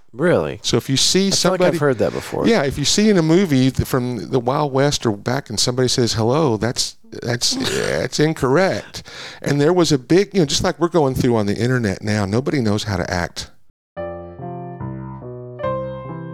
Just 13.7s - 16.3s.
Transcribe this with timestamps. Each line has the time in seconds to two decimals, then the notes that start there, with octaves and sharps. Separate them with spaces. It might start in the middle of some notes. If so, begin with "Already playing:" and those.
13.97 F2 D5
14.38 C3 F3
14.80 C2
15.22 B2
15.59 D5
15.63 C2 C5
16.04 C3 E3